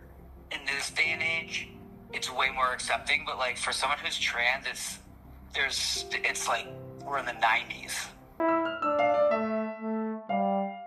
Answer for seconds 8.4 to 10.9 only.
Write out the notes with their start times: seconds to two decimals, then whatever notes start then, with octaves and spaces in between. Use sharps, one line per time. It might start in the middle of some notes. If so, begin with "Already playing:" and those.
Already playing: E4
8.48 E6
8.65 F6
8.82 D4 E6
8.99 F5
9.14 D5
9.31 A3 E5
9.80 A3
10.29 G3 F5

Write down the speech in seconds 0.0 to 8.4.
in this day and age, it's way more accepting. But like for someone who's trans, it's there's it's like we're in the '90s